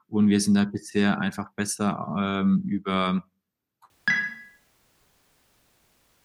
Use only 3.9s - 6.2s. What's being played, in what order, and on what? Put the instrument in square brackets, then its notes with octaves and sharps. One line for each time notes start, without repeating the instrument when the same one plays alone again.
[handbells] G#6 B6